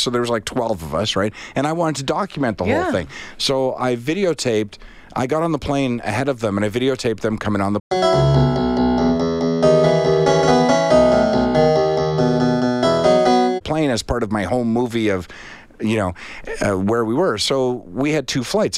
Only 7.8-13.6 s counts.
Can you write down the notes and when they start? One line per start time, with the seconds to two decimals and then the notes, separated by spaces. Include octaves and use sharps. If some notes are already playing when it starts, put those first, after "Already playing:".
7.91 F#3
8.02 E4
8.13 C#2
8.35 B1
8.56 B1
8.77 B1
8.98 E2
9.20 E2
9.41 E2
9.63 D#2 D#4
9.84 E3
10.05 D#2
10.26 E3 C#4
10.43 C#4
10.48 E3 B3
10.69 E3 C#4
10.90 B1 D#4
11.12 A2
11.33 B1
11.55 D#3
11.76 D#2
11.97 D#2
12.18 B2
12.40 B2
12.62 B2
12.83 E2 E4
13.04 F#3 D#4
13.26 F#3 B3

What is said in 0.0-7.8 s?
So there was like twelve of us, right? And I wanted to document the Yeah. whole thing, so I videotaped. I got on the plane ahead of them, and I videotaped them coming on the